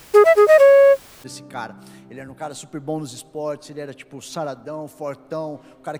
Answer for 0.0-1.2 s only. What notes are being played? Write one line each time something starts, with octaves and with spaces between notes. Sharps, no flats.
G#4
E5
G#4
D#5
C#5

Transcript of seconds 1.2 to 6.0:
esse cara. Ele era um cara super bom nos esportes, ele era tipo saradão, fortão, o cara